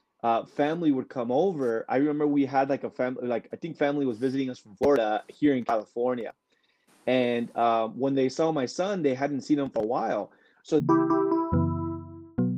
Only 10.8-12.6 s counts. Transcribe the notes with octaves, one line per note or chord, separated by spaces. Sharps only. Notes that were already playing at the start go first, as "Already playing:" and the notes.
Already playing: C#3 E3 A#3
E4 G4
E4 G4
E4
F#2 C#3 E3 B3
B2 F#3 B3